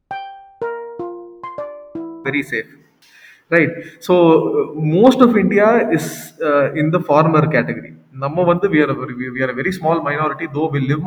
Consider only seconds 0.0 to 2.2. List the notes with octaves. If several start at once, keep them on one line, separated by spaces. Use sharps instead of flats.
G5
A#4
F4
C6
D5
E4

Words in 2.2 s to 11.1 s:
very safe right so most of India is in the farmer category நம்ம வந்து we are a very we are a very small minority though we live